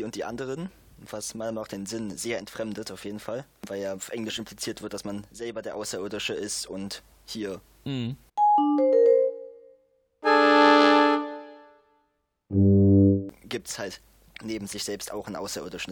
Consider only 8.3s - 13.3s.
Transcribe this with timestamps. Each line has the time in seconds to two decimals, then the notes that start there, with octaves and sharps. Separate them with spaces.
8.38 G#5
8.58 D4
8.78 C5
8.93 A#4
9.06 C5
10.25 D4 G#4 A4 G#5
12.53 G2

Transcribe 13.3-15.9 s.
gibt es halt neben sich selbst auch einen Außerirdischen.